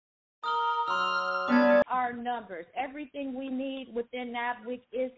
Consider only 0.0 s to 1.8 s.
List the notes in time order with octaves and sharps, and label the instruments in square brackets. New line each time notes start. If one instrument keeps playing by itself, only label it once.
[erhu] A#4 [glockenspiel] D#6 F6 G7
[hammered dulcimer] F#3 [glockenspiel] C6 E6 [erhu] F6
[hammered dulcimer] G3 D4 [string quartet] B3 [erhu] A5 [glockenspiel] D6 G#6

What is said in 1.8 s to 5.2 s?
our numbers. Everything we need within NABWIC is